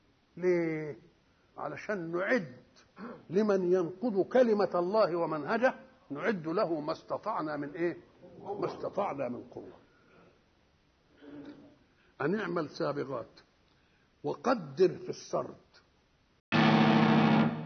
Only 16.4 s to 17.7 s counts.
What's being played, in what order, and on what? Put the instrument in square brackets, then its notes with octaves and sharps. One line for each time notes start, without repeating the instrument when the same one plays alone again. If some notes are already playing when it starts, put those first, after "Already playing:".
[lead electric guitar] D#2 A2